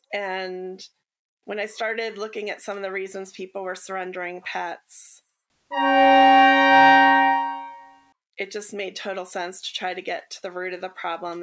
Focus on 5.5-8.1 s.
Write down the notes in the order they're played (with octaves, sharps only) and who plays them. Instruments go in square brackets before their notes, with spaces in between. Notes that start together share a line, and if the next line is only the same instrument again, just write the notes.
[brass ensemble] C#4 C#5 G5 A#5